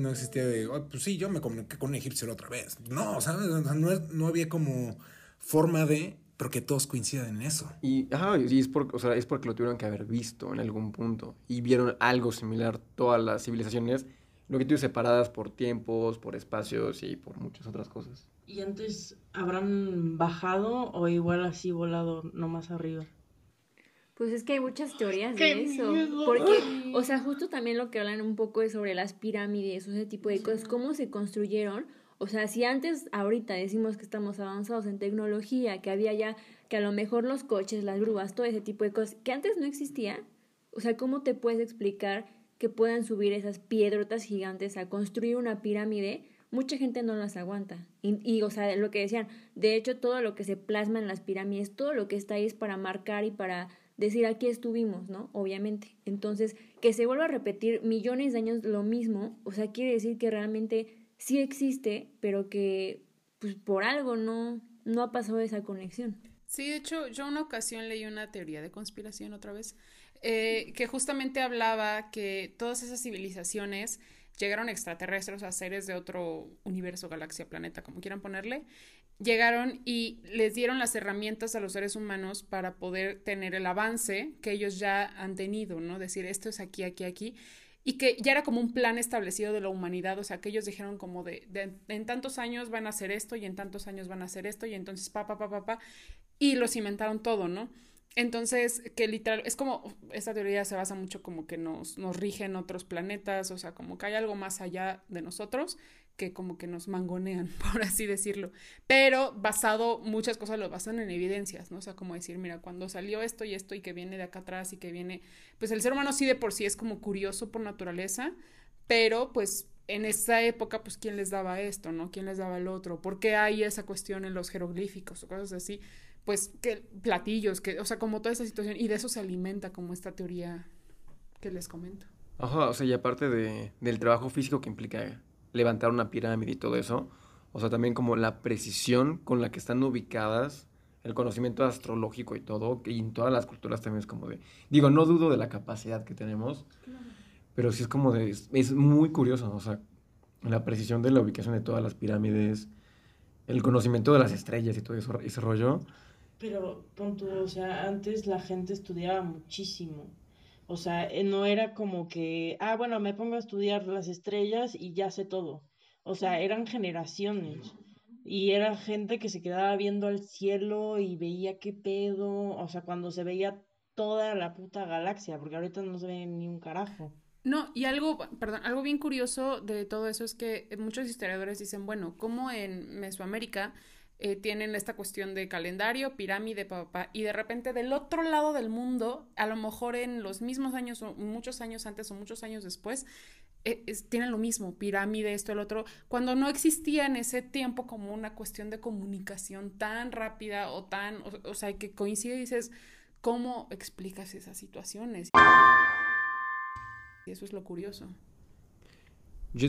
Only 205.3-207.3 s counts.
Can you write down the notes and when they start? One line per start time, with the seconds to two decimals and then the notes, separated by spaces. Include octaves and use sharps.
205.35 C6 D6 G6 A6